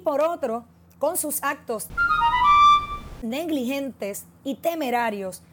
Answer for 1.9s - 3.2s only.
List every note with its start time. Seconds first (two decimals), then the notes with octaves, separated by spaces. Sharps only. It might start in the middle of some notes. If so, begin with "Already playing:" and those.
1.97 F6
2.09 D#6
2.20 A#5
2.32 B5
2.43 D6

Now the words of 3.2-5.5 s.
negligentes y temerarios,